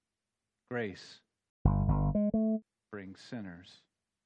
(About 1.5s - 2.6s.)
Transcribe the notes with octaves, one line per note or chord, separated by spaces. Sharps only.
G1
G1
G#3
A3